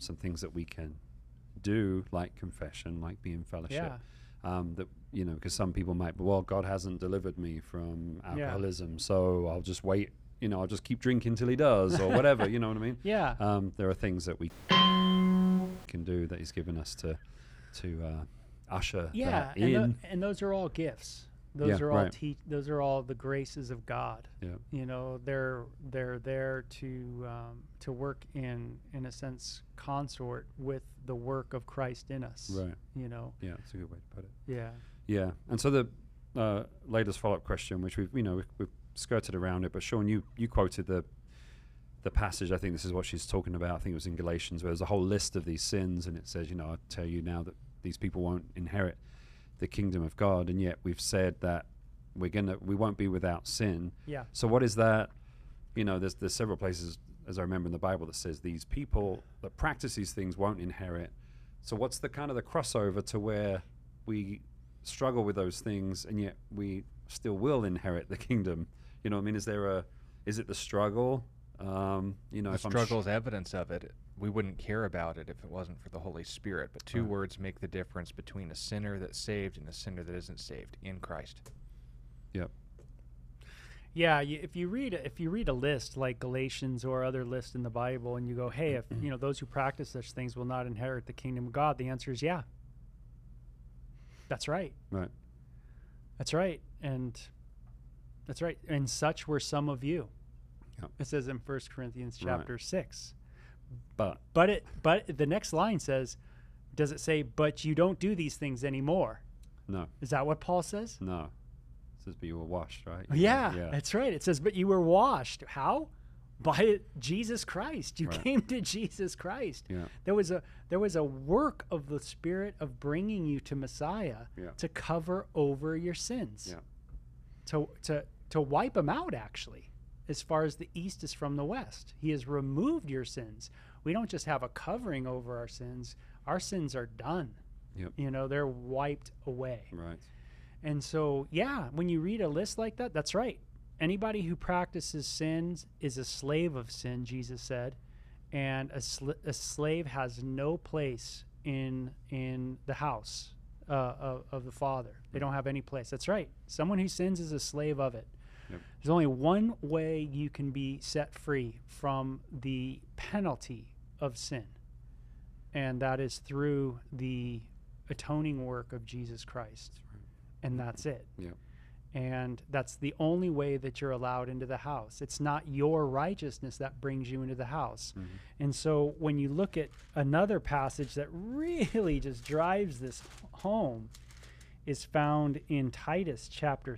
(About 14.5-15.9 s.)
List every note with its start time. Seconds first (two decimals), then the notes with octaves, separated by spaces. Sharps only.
14.71 F#3 C6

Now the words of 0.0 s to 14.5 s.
some things that we can do, like confession, like be in fellowship. Yeah. Um, that you know, because some people might, well, God hasn't delivered me from alcoholism, so I'll just wait. You know, I'll just keep drinking till He does, or whatever. you know what I mean? Yeah. Um, there are things that we